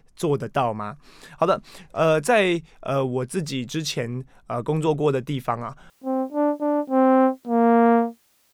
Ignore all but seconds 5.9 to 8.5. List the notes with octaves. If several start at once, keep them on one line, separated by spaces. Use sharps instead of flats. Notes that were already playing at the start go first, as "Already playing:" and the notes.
C4
D4
D4
C4
A#3